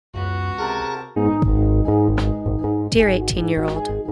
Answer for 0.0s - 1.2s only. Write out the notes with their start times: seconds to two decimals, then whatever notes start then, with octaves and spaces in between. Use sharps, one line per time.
0.14 C#2 F#2 B3 F#4
0.58 C3 G#4 A#4 F#5 A5 A#5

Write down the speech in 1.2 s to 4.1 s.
Dear 18 year old,